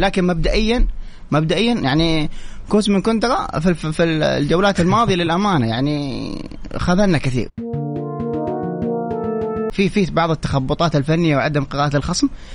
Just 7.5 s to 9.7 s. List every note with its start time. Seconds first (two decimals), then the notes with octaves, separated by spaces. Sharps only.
7.58 A#3
7.73 D3
7.96 F4
8.20 A#3
8.33 D#4
8.47 F#4
8.63 F3
8.82 A#3
9.11 A4
9.24 A3
9.41 A4
9.56 A3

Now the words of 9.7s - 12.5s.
في في بعض التخبطات الفنية وعدم قراءة الخصم